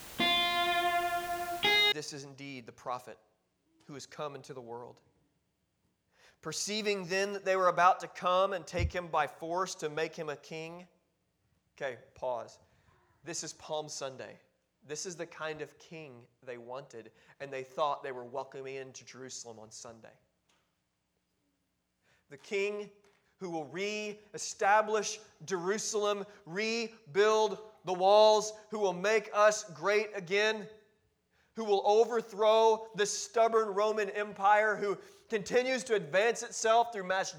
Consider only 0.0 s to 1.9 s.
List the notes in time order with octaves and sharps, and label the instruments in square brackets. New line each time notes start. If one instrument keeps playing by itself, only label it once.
[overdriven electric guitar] F4
G#4